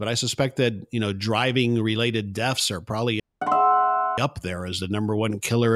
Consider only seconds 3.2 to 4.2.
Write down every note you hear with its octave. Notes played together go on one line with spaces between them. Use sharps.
F#5
C6
E5